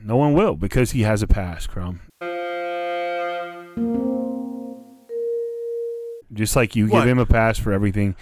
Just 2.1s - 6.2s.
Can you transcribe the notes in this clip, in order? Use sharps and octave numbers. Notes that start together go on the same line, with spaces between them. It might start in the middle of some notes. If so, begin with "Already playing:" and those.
F3
A#3
C4
A#4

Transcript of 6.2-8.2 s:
Just like you What? give him a pass for everything.